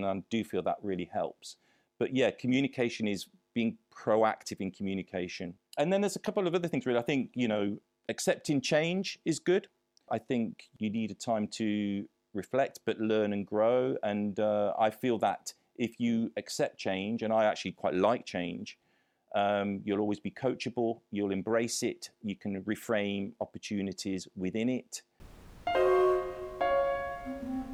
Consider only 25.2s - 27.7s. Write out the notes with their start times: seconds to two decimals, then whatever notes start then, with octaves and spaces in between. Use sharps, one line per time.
25.67 F5
25.75 F#4 C5 D#5
26.61 C#5 F5
27.25 C4
27.41 A#3
27.47 C4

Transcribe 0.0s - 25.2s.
And I do feel that really helps. But yeah, communication is being proactive in communication. And then there's a couple of other things really. I think, you know, accepting change is good. I think you need a time to reflect, but learn and grow. And uh, I feel that if you accept change, and I actually quite like change, um, you'll always be coachable, you'll embrace it, you can reframe opportunities within it,